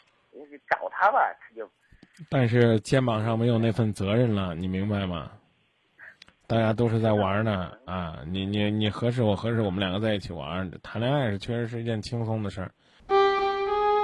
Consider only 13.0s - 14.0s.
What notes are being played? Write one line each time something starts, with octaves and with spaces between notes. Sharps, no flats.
G4
G4
G#4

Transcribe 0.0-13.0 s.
我去找他吧，他就。但是肩膀上没有那份责任了，你明白吗？大家都是在玩呢啊！你你你合适，我合适，我们两个在一起玩，谈恋爱是确实是一件轻松的事儿。